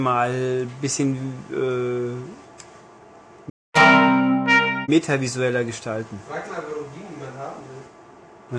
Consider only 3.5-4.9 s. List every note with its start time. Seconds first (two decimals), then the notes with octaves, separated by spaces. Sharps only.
3.75 C3 G3 C4 A#4
4.47 A#4